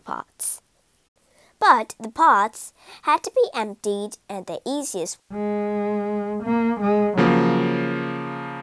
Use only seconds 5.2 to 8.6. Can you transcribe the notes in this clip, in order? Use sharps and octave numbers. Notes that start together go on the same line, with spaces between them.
G#3
A#3
G#3
C#3 F3 F#3 A#3